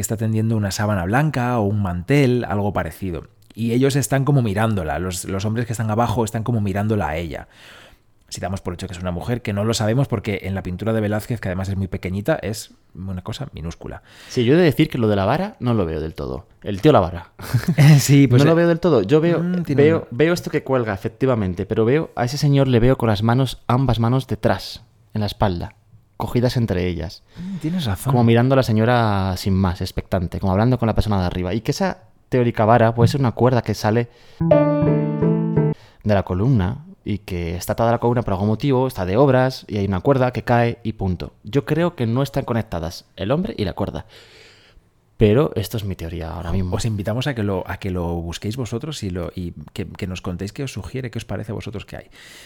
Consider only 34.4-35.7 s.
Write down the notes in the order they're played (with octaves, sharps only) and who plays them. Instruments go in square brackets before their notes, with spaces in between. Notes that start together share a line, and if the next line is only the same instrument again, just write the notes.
[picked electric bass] E3
[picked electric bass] D#3 [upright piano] D4
[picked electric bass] E3
[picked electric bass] D#3 [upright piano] A3
[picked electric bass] E3 [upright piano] A3
[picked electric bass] D#3 [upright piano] A3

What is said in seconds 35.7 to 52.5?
de la columna y que está atada a la columna por algún motivo, está de obras y hay una cuerda que cae y punto. Yo creo que no están conectadas el hombre y la cuerda. Pero esto es mi teoría ahora mismo. Os invitamos a que lo, a que lo busquéis vosotros y, lo, y que, que nos contéis qué os sugiere, qué os parece a vosotros que hay.